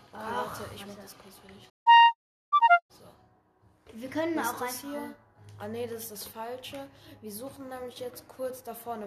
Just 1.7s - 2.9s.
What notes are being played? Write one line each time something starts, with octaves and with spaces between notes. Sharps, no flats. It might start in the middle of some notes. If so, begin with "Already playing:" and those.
A#5
D6
A#5
F5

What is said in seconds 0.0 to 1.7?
Ach, warte, ich mach das kurz für dich.